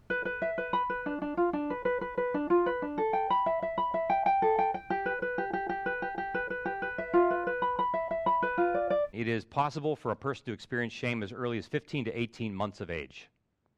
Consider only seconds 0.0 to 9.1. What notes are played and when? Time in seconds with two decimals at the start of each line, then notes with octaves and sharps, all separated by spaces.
0.10 B4
0.25 B4
0.42 E5
0.58 B4
0.73 B5
0.90 B4
1.06 D4
1.22 D4
1.37 F4
1.53 D4
1.70 B4
1.85 B4
2.01 B4
2.18 B4
2.34 D4
2.50 F4
2.66 B4
2.82 D4
2.98 A4
3.13 G5
3.30 B5
3.46 E5
3.62 E5
3.78 B5
3.94 E5
4.10 G5
4.26 G5
4.42 A4
4.59 G5
4.74 G5
4.90 G4
5.06 B4
5.22 B4
5.38 G4
5.53 G4
5.69 G4
5.86 B4
6.02 G4
6.18 G4
6.34 B4
6.50 B4
6.65 G4
6.82 B4
6.98 E5
7.13 F4
7.30 B4
7.47 B4
7.62 B5
7.79 B5
7.94 E5
8.11 E5
8.26 B5
8.42 B4
8.58 F4
8.74 D5
8.90 D5